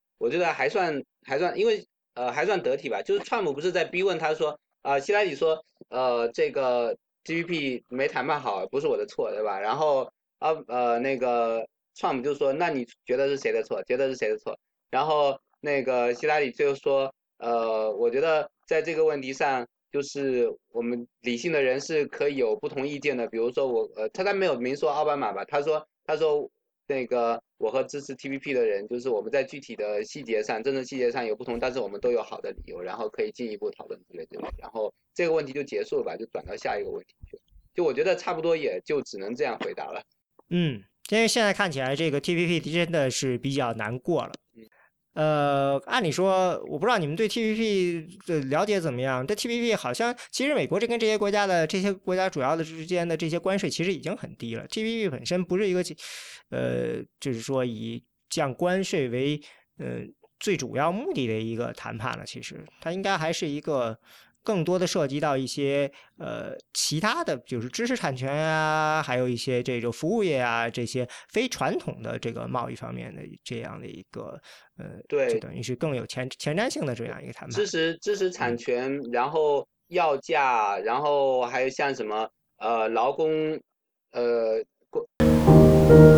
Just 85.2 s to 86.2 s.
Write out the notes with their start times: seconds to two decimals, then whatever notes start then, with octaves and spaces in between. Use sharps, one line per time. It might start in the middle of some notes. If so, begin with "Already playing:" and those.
Already playing: D#2 D#3 C5
85.47 D#2 D#3 G4
85.89 D#2 D#3 A#4